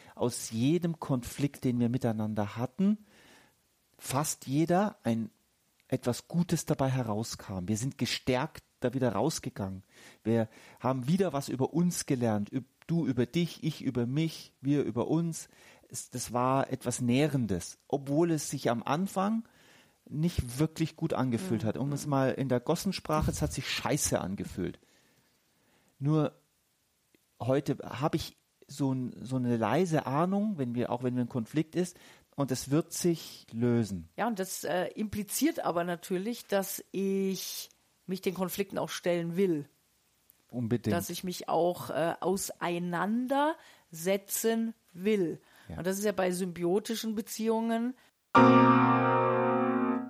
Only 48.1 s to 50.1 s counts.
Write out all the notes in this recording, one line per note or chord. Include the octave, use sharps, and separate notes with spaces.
B2 A#3 C4 A#5 D6 F6